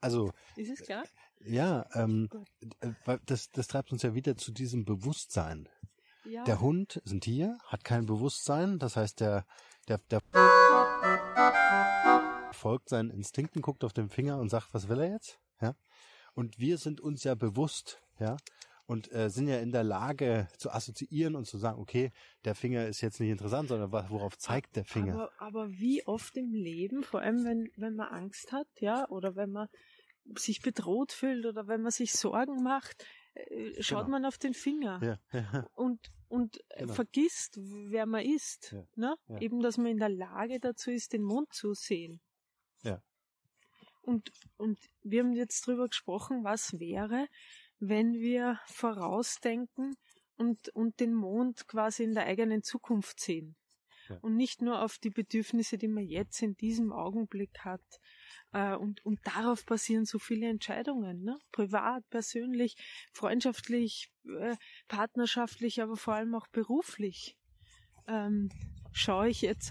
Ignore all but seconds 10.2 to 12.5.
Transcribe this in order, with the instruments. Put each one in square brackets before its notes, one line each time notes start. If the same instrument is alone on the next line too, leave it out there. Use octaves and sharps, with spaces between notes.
[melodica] F#3 B4 C#5
B3 D4
F#3 D5 E5
B3 D4 E5 F#5
F5 G5
G3
B3 D#4 F#4